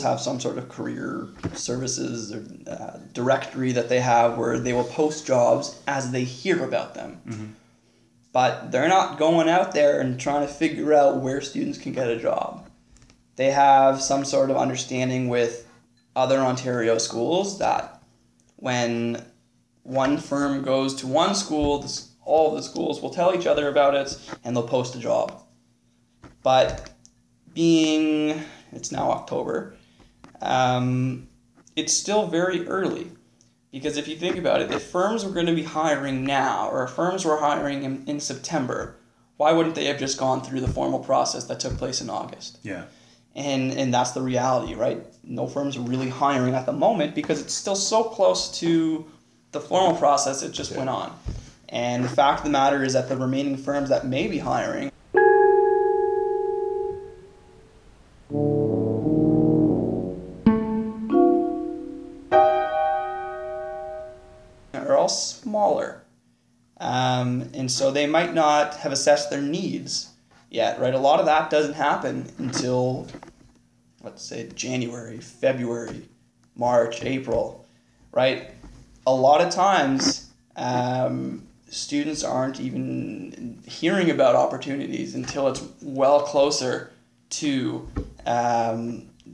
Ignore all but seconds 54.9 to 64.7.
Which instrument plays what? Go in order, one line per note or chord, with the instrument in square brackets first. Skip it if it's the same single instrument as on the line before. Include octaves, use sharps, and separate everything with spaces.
[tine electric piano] F#4 G4 A4 G#5 G#6
[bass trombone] A2 [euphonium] D3
[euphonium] F#2
[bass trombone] A#1 [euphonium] D#3
[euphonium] F#2
[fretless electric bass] A3
[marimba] C#4 D#4 F4 B4 F5
[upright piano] F#4 D#5 G5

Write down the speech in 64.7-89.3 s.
are all smaller. Um, and so they might not have assessed their needs yet, right? A lot of that doesn't happen until, let's say, January, February, March, April, right? A lot of times, um, students aren't even hearing about opportunities until it's well closer to um,